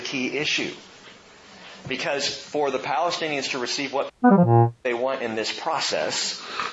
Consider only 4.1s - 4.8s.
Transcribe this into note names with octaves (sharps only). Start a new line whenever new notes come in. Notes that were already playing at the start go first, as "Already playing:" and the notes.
B3
G3
F3
A#2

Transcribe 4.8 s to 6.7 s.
they want in this process,